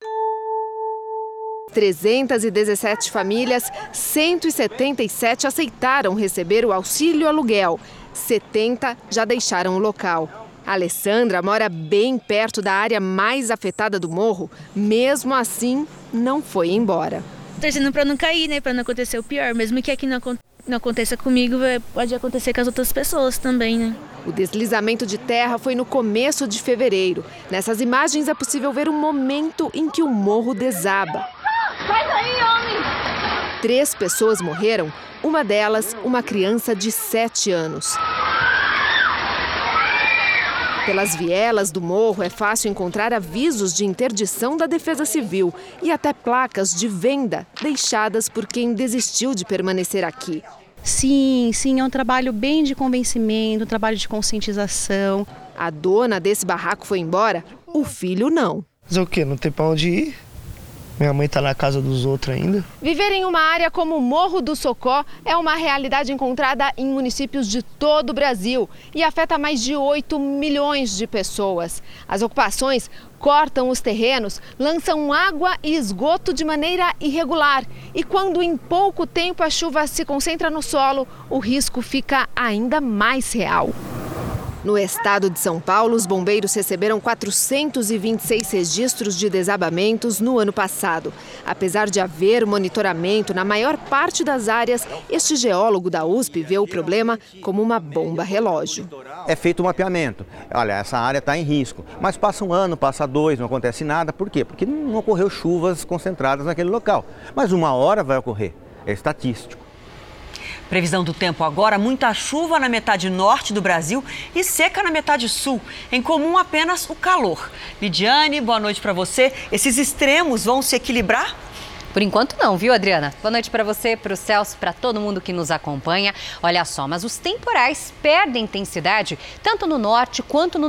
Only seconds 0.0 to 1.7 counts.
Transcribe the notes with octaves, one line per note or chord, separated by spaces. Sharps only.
A4 A5